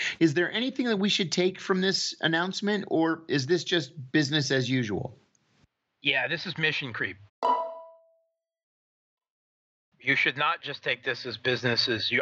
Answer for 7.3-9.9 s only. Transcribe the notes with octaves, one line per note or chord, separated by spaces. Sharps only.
E5 B5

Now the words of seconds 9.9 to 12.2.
You should not just take this as business as you.